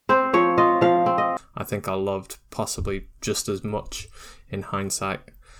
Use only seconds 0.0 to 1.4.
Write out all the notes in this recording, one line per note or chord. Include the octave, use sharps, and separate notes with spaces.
C4 C5
F3 C#5
F4 D#5
F3 F5
C4
D#5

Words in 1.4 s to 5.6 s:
I think are loved possibly just as much in hindsight.